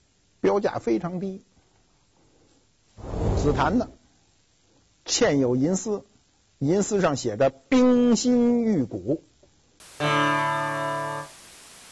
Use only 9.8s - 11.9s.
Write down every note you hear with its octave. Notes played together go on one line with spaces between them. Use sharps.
A2 D3